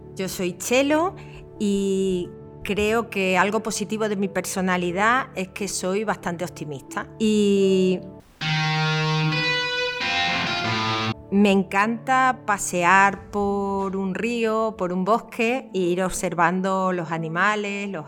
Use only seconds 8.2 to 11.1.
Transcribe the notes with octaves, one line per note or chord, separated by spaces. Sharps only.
D#3
B4
C4 F4
F2 C3
F4
A2